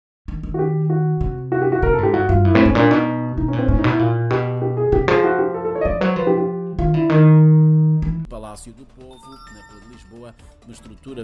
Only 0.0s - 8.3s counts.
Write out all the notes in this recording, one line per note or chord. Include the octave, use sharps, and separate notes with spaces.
D#3
D#3
F#4
G4
F#4
C3
F#4
G4
F#4
C3 A#4
A4
G#2 G4
G2 F#4
G2 F4
F#2 E4
A2 C4
G#2 C#4
A#2 D4
B2 D#4
B2 D#4
C#4
A#2
C4
A2 C#4
D#4
B2
E4
A#2 F4
B2 G4
G4
G#4
C3 G4
F3 G#4
F#4
G4
A4
A4
C#5
D#5
F3 D5
F#3 C5
F3 B4
G4
G4
D#3 F4
D3 E4
D#3 D#4
E3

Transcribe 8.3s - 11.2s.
Palácio do Povo, na Rua de Lisboa, uma estrutura